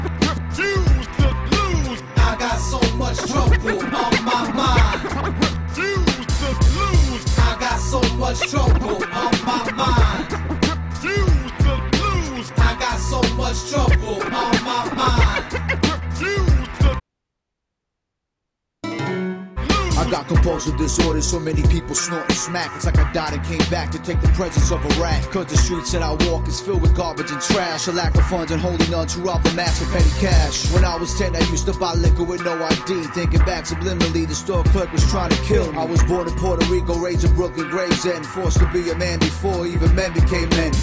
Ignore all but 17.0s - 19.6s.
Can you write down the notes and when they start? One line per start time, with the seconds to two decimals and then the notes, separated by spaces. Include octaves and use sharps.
18.84 E4
18.91 A#3
18.99 C#3
19.06 F#3